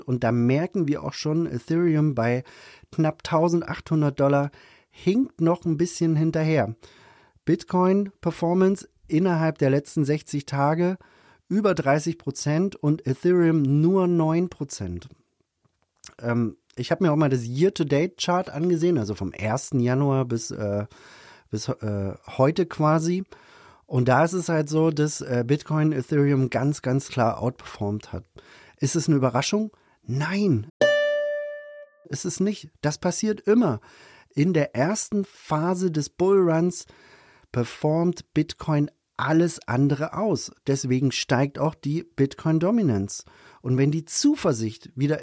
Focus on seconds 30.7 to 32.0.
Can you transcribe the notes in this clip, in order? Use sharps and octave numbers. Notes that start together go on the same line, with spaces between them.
D5